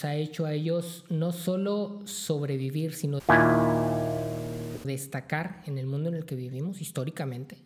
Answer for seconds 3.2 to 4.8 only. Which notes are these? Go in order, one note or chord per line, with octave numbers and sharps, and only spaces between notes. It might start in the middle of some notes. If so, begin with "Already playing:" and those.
D#2 A#2 E4 G#5